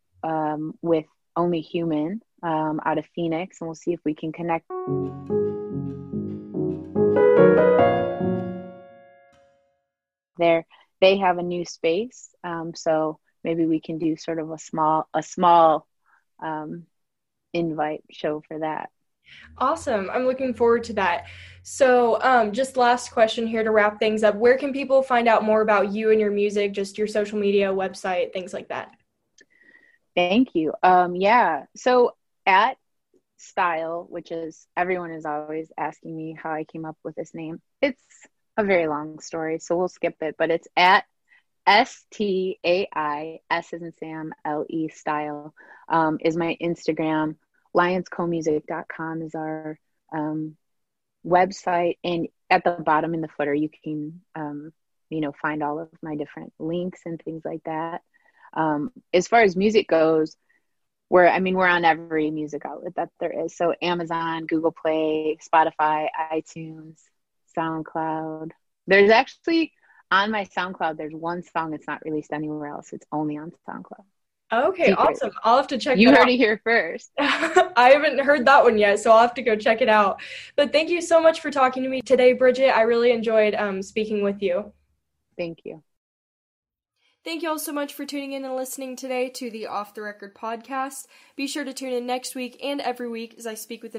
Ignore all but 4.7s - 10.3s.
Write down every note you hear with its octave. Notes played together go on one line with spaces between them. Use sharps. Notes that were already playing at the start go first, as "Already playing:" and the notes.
Already playing: F#4
F#2 C#3 F#3
G#1 G#4
F#2 C#3 F#3
G#1
F#2 D#3 F#3
G#1 G#4
G#4 B4
F#2 D#3 F#3 A#4 C#5
B4 D#5
A#1 C#5 F5
A#2 F#3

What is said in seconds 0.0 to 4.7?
um, with Only Human um, out of Phoenix, and we'll see if we can connect